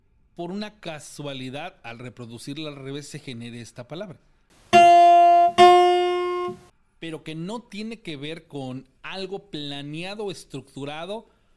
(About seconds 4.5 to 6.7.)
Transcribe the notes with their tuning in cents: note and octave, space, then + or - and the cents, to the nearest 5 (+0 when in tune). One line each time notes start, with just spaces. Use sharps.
F4 -15
F4 +35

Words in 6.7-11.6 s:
pero que no tiene que ver con algo planeado estructurado,